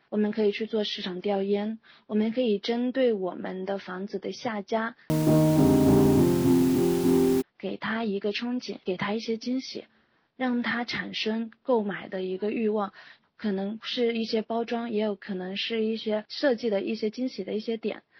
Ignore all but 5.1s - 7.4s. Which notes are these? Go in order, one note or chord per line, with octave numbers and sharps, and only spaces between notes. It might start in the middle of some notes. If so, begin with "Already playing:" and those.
Already playing: D#3 A#3 D#4
D#3 A#3 D#4
F2 D3 G#3 D#4 G4
F2 D3 G#3 D#4 G4
C3 F3 C4
C3 F3 C4
F3 C4 G4
F3 C4 G4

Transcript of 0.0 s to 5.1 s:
我们可以去做市场调研，我们可以针对我们的房子的下家，